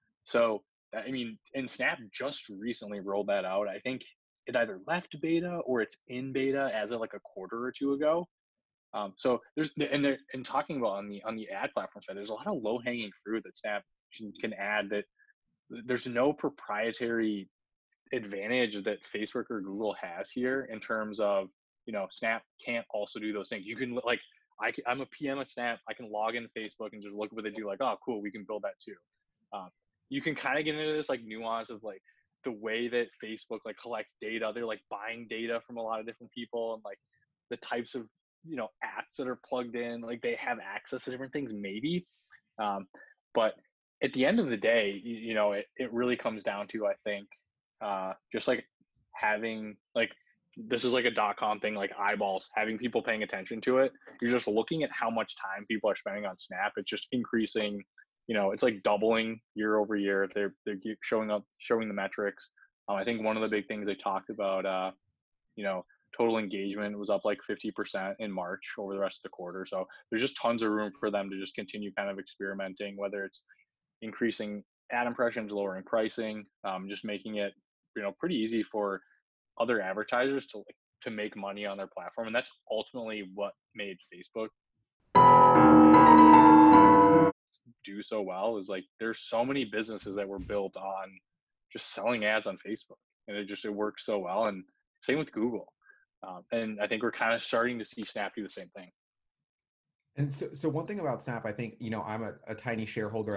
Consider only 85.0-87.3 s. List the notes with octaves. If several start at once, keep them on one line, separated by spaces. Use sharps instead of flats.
E1 B5
D#2
D#2 B5
A#5
B5
D#3 A5
G2 B5
E3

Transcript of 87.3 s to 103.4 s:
do so well is like there's so many businesses that were built on just selling ads on Facebook, and it just it works so well. And same with Google. Um, and I think we're kind of starting to see Snap do the same thing. And so, so one thing about Snap, I think, you know, I'm a, a, tiny shareholder.